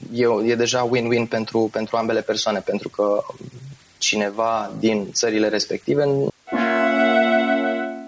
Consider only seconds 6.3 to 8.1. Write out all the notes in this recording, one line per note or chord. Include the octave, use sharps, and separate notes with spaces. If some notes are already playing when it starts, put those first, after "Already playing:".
A#3 C#4 F4 E5 F#5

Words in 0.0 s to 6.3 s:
e, e deja win-win pentru, pentru ambele persoane, pentru că cineva din țările respective